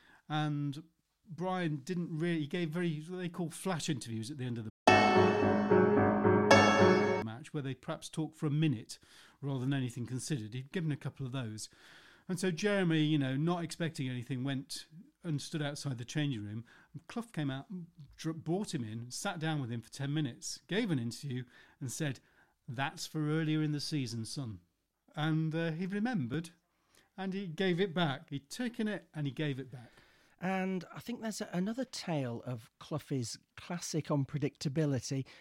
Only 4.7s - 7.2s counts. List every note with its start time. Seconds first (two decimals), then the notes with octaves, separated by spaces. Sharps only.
4.87 G#1 F#4 A4
5.15 G#2 F#3
5.42 G#1
5.70 G#2 F#3
5.97 G#1
6.24 G#2 F#3
6.51 G#1 A4 C#5
6.78 G#2 F#3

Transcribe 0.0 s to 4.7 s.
and Brian didn't really he gave very they call flash interviews at the end of the